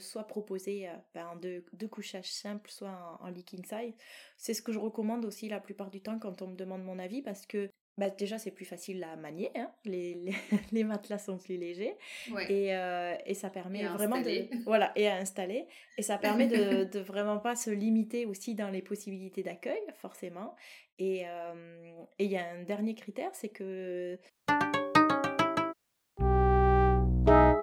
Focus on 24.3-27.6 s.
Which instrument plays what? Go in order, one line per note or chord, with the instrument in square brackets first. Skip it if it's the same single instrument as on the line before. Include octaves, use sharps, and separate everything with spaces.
[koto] D4
G4
C#5
D#4
C#4
G4
E4
E4
[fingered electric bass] B1 [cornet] G4
[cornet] D#4 [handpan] G#4 E5